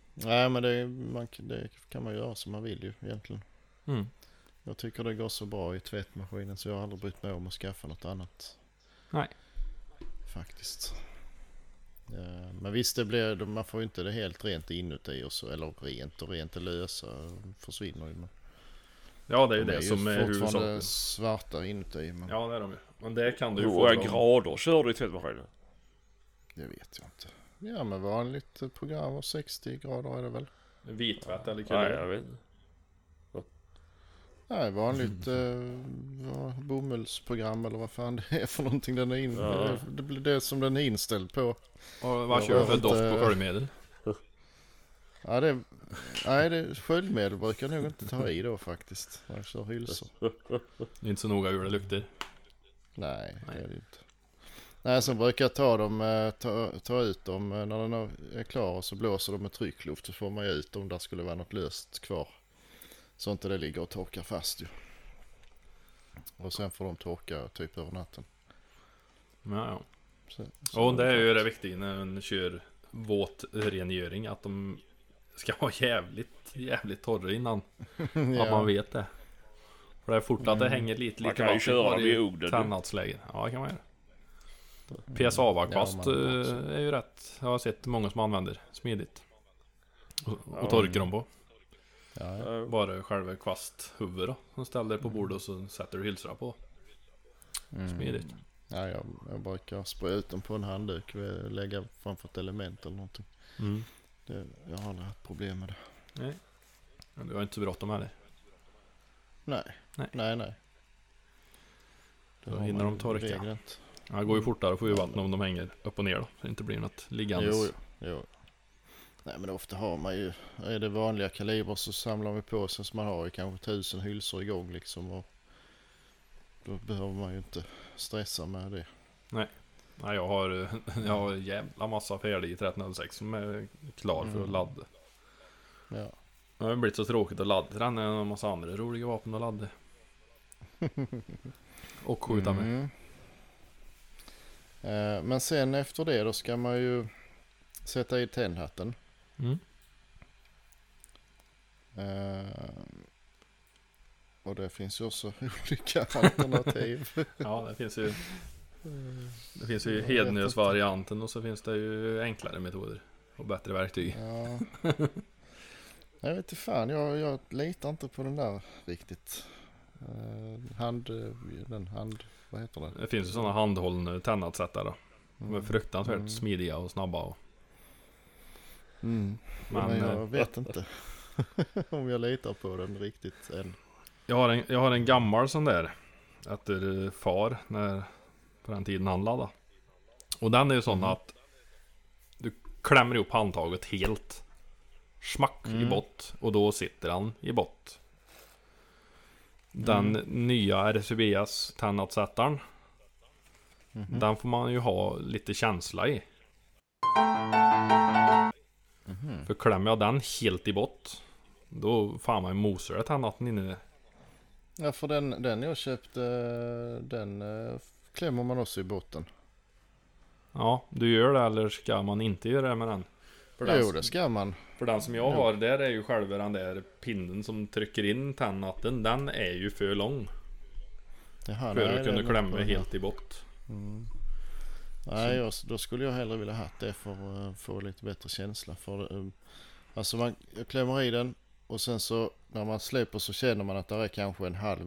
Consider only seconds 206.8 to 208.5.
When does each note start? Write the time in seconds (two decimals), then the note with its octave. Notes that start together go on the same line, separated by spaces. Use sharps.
207.03 C6
207.15 A3 G5 A#5
207.34 A2
207.52 A3 F#5 A5
207.71 A2
207.89 A3 G5 A#5
208.08 A2
208.14 F#5 A5
208.27 A3
208.32 A#5